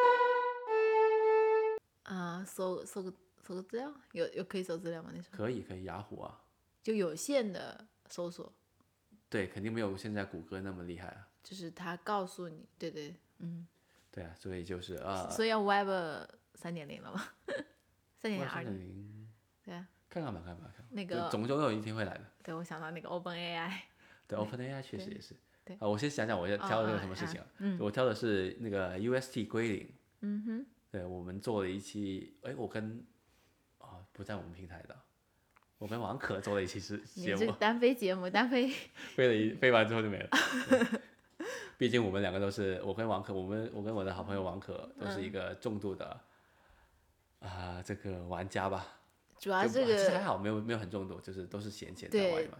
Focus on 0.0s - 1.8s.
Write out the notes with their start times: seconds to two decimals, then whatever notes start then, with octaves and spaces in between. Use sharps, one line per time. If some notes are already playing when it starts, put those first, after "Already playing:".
Already playing: B4
0.68 A4
1.19 A4